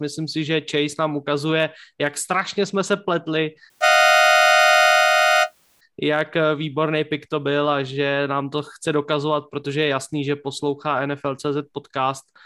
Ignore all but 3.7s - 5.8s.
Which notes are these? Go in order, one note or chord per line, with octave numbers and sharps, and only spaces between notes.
D#5 F5 F#5